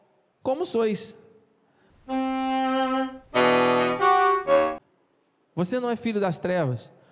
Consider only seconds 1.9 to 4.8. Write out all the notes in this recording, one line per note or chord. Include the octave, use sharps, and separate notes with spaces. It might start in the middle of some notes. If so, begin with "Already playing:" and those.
C4
B2 E3 D4 G#4 D#5
F#4 G4
D#2 A#3 C#5